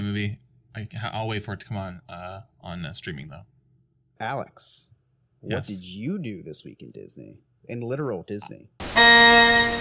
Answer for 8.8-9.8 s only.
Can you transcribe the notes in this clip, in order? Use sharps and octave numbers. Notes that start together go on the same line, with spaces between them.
A#3 A#6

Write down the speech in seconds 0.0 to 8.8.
a movie. I, I'll wait for it to come on uh, on uh, streaming though. Alex, what did you do this week in Disney? In literal Disney.